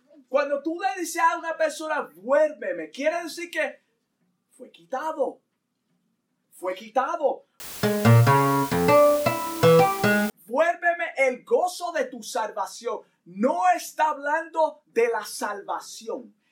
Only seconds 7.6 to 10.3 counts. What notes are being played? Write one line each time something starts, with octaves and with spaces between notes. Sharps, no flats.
G#3
A#2
C#3
F2
D4
E4
E3
G4
G#3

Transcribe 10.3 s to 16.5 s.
Vuélveme el gozo de tu salvación. No está hablando de la salvación.